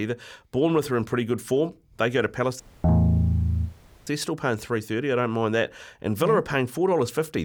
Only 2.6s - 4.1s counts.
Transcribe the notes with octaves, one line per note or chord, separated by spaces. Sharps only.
E2 A2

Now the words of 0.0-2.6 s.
either. Bournemouth are in pretty good form. They go to Palace.